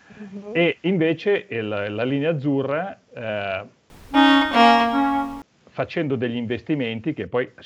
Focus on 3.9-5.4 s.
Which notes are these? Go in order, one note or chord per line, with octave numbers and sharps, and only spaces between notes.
C#4 D#4
A#3 C#4
C#4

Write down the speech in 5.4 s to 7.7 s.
facendo degli investimenti, che poi